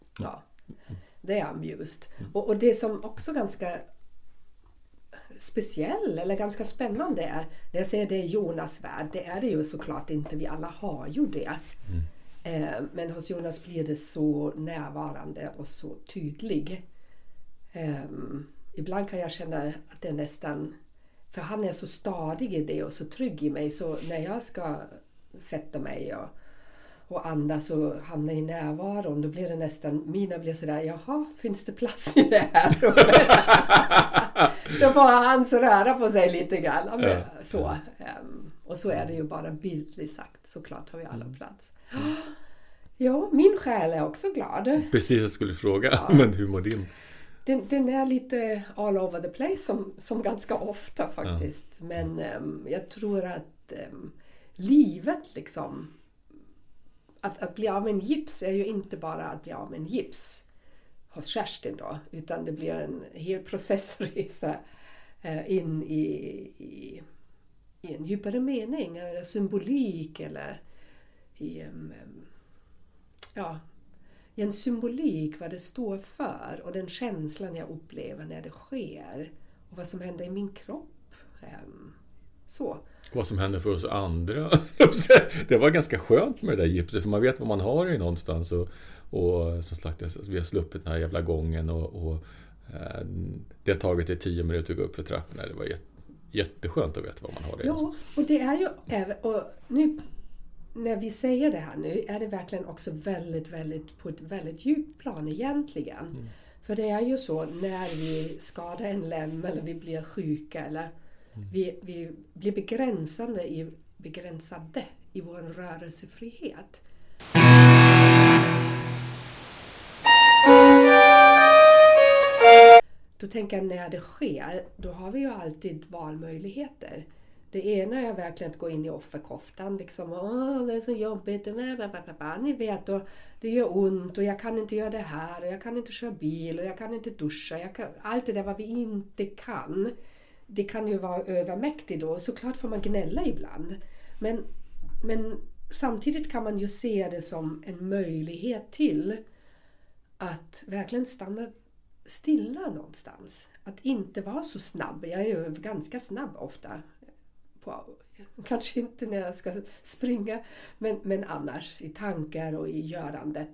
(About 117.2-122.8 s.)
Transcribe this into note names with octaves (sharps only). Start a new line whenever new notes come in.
B2 E3 F#4
A#5
C#4 B4
D5 G5
D#5
C#5
A#4 F5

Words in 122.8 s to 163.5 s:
Då tänker jag när det sker, då har vi ju alltid valmöjligheter. Det ena är verkligen att gå in i offerkoftan. Liksom, Åh, det är så jobbigt. Ni vet, och det gör ont och jag kan inte göra det här och jag kan inte köra bil och jag kan inte duscha. Kan, allt det där vad vi inte kan, det kan ju vara övermäktigt då. Såklart får man gnälla ibland. Men, men samtidigt kan man ju se det som en möjlighet till att verkligen stanna stilla någonstans. Att inte vara så snabb. Jag är ju ganska snabb ofta. På, kanske inte när jag ska springa, men, men annars i tankar och i görandet.